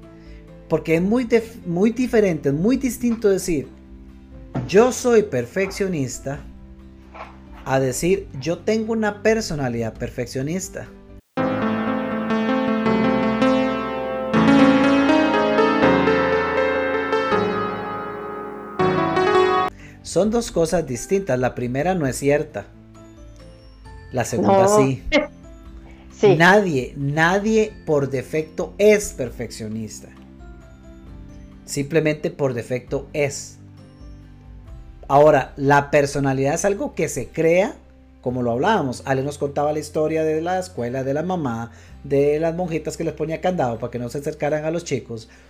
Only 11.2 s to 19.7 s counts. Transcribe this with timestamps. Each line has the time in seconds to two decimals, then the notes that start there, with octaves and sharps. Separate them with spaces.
11.37 A1 G#2 E3 C4
11.62 A3
11.87 C4
12.12 A3
12.30 A3
12.49 C4
12.68 A3
12.85 C#2 C3 F#3 A3
13.04 C4
13.23 A3
13.42 C4
14.33 E2 C#3 E3 A3
14.48 C#4
14.59 C4
14.84 C#4
15.09 D#4
15.34 G#4
15.58 A4
15.82 E2 C#3 F#3 C5
16.07 A4
16.32 A4
16.57 C5
16.75 C5
16.94 A4
17.12 A4
17.31 A1 G#2 F#3 G#4
18.79 G#1 F#2 D#3 F#3 F#4
18.98 E4
19.16 F#4
19.27 G#4
19.35 F#4